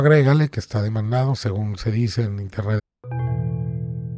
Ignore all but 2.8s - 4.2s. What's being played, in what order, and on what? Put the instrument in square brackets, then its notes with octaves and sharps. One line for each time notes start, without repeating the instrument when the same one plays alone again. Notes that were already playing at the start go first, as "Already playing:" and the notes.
[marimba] B2
E2
A2
E3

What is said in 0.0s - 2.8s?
agrégale que está demandado, según se dice en internet